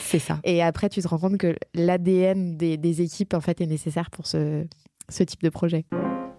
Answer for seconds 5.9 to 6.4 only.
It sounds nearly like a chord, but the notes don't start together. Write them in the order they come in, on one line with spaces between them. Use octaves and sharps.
F3 C#4 G#3 F4 C4